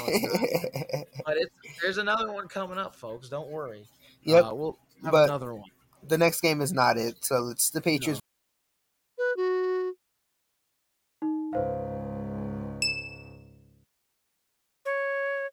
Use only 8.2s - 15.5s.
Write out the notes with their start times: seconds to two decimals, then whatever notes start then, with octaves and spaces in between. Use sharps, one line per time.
9.18 B4
9.37 F#4
11.22 D#4
11.53 C#2 G#2 B4 C5 F5
12.82 E7
14.85 C#5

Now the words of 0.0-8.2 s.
it's. But it's there's another one coming up, folks. Don't worry. Yep. Uh, we'll have but- another one. the next game is not it. So it's the Patriots